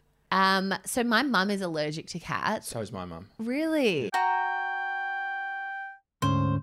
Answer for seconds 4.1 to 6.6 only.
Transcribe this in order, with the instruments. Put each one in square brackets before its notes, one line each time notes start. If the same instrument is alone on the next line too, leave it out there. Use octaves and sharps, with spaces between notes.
[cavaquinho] F#4 A#5 [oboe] G5
[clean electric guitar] D2 G#2 C#4 [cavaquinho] C5